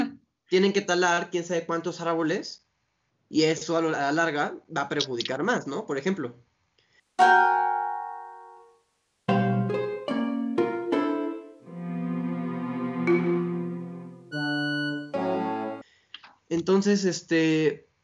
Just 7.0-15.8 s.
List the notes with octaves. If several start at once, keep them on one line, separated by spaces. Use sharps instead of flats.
F#4 A#4 G5 G#5
B1 G3 G4 C5 C#5 F5
G#4 C5
A#3 C#4 D5
F4 A#4
D4 E4 A4 C5
C3 F3 B3
F4
D3 F#6
A2 F#3 C#4
A3